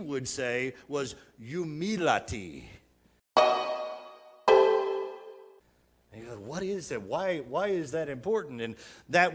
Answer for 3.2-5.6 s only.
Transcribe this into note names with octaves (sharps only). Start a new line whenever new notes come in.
F#4 D#5
G4 A4 C5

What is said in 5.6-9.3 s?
And you go, what is that? Why, why is that important? And that